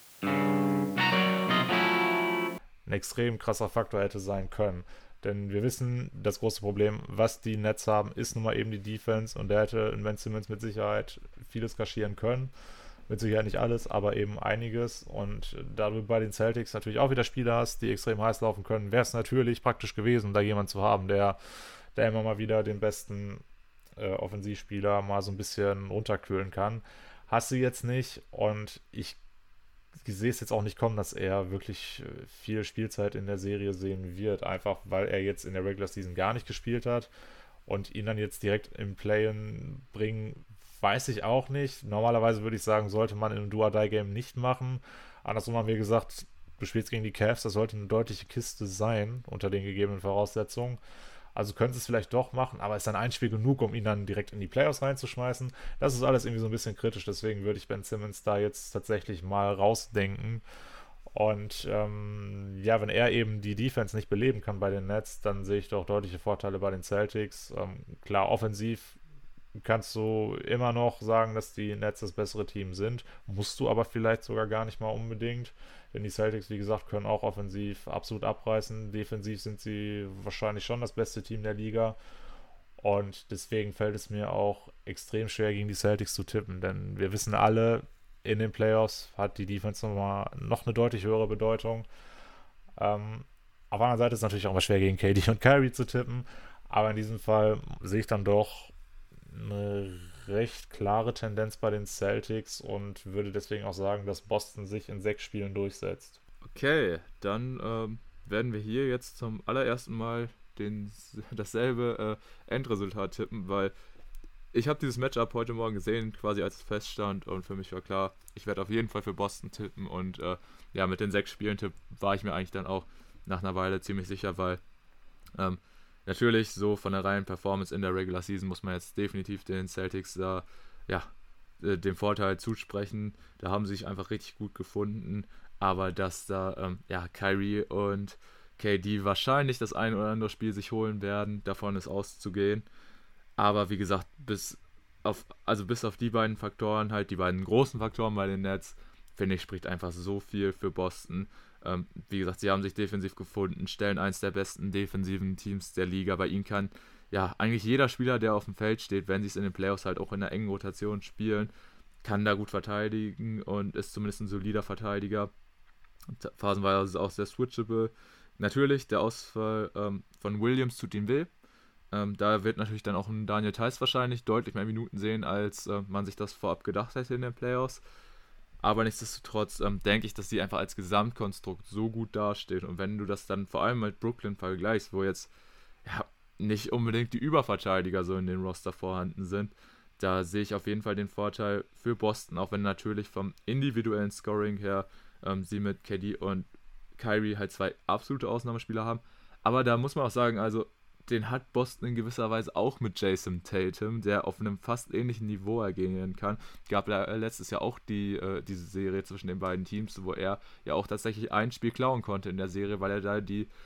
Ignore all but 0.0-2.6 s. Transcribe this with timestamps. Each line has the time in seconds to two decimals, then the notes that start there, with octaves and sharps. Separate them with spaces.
0.23 G2 C#3
0.96 C2 F#4 A4 A#5
1.12 F#3 A#4 C#5 D5
1.48 B1 C3 F4 D#5
1.69 F3 F#3 A3 C#4 E4